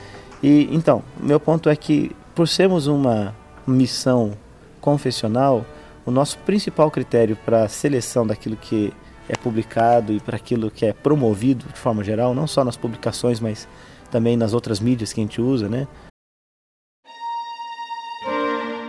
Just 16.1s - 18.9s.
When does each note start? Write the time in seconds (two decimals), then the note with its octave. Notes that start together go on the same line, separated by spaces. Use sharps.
17.07 A#5
18.25 A#3 D4 A#4 C5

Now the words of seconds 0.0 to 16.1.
E então, meu ponto é que por sermos uma missão confessional, o nosso principal critério para a seleção daquilo que é publicado e para aquilo que é promovido de forma geral, não só nas publicações, mas também nas outras mídias que a gente usa, né?